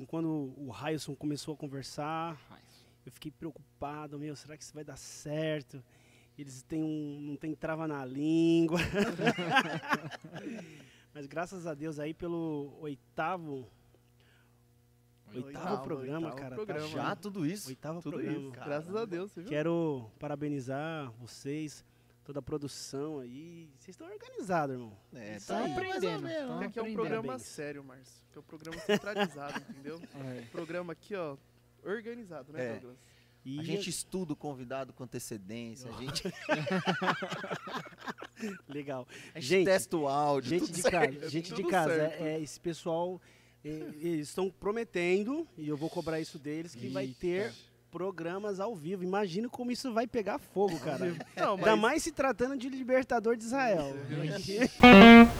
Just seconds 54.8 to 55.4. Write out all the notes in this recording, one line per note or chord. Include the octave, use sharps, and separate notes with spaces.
B3
G3
A#3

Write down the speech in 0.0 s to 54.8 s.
quando o Railson começou a conversar, eu fiquei preocupado, meu, será que isso vai dar certo? Eles têm um, não tem trava na língua. Mas graças a Deus aí pelo oitavo, Oitavo programa, oitavo cara. programa. Tá Já tudo isso? Oitavo Tudo programa. isso. Graças a Deus, você viu? Quero parabenizar vocês, toda a produção aí. Vocês estão organizados, irmão. É, Estão tá aí, mais ou aprendendo. Porque aqui é um programa Parabéns. sério, Márcio. Que é um programa centralizado, entendeu? É. Programa aqui, ó, organizado, né, É. Douglas? E A gente estuda o convidado com antecedência, a gente, legal. gente testa o áudio. Gente de certo. casa, gente de casa, é, é, esse pessoal, é, eles estão prometendo, e eu vou cobrar isso deles, que vai Eita. ter programas ao vivo. Imagina como isso vai pegar fogo, cara. Não, Ainda mas mais se tratando de Libertador de Israel.